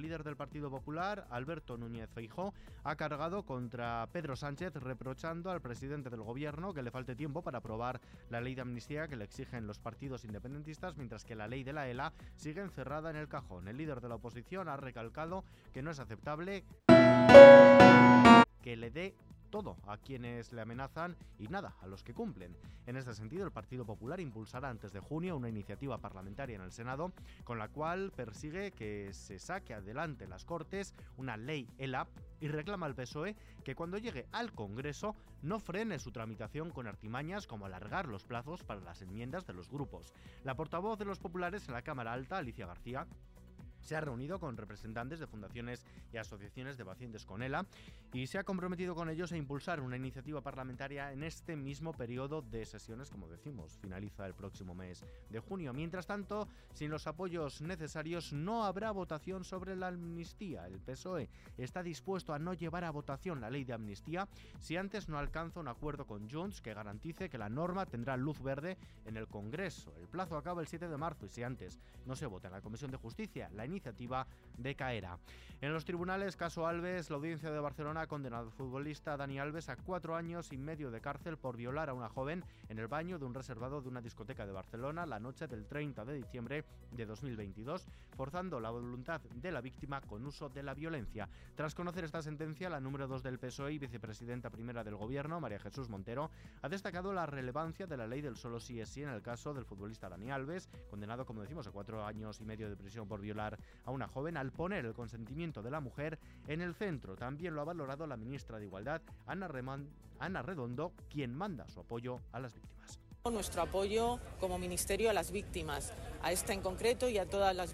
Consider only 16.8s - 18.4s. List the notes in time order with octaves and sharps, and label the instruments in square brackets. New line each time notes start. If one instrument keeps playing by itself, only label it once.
[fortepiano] B2 E4
B3
C#4
B2 B3
A#3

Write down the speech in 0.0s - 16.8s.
El líder del Partido Popular, Alberto Núñez Feijó, ha cargado contra Pedro Sánchez reprochando al presidente del gobierno que le falte tiempo para aprobar la ley de amnistía que le exigen los partidos independentistas, mientras que la ley de la ELA sigue encerrada en el cajón. El líder de la oposición ha recalcado que no es aceptable